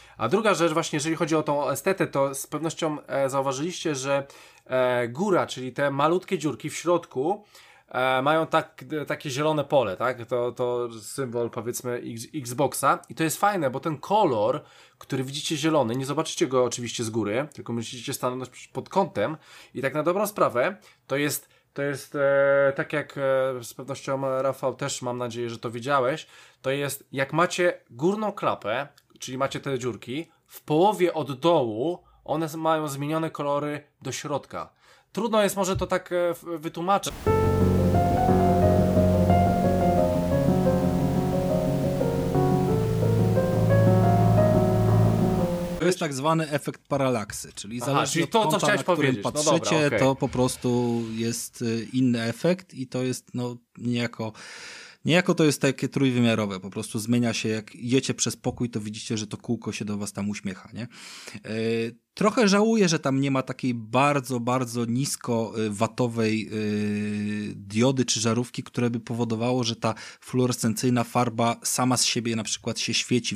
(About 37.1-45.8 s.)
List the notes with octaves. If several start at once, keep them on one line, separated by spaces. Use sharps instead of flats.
F#1 A4
F#1
F#2
F3
F#1 F5
F#1
F#5
F#2
F5
F3
F#1 D#5
F#1
F#2 D#5
F3
F#1 F5
F#1 F5
F#2 C#5
F3 F5
F2 D#5
F2
C#3 C#5
F#3
F2 C5
F2
C#3
F#3
F2 C#5
F2 D#5
C#3
F#3 C#5
F2 A#4
F2
C#3 F#4
F#3
A1 A4
A1
A2 A#4
F#3
A1 C5
A1
A2 C#5
F#3
A1 F5
A1
A2 D#5
F#3
A1
A1
A2
F#3
F3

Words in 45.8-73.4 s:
To jest tak zwany efekt paralaksy, czyli Aha, zależy czyli to, od kąta, co chciałeś na powiedzieć. patrzycie, no dobra, okay. to po prostu jest e, inny efekt i to jest no niejako Niejako to jest takie trójwymiarowe, po prostu zmienia się, jak idziecie przez pokój, to widzicie, że to kółko się do was tam uśmiecha, nie? E, trochę żałuję, że tam nie ma takiej bardzo, bardzo nisko e, watowej yy, diody czy żarówki, które by powodowało, że ta fluorescencyjna farba sama z siebie na przykład się świeci